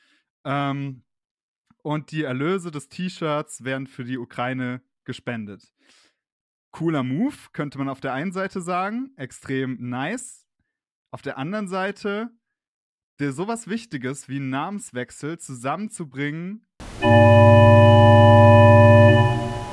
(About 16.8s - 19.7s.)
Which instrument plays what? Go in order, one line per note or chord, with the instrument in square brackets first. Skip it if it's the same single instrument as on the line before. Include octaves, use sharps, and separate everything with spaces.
[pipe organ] G#2 B2 A#3 D5 G#5 B5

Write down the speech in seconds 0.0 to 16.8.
Ähm, und die Erlöse des T-Shirts werden für die Ukraine gespendet. Cooler Move, könnte man auf der einen Seite sagen, extrem nice. Auf der anderen Seite, der sowas Wichtiges wie einen Namenswechsel zusammenzubringen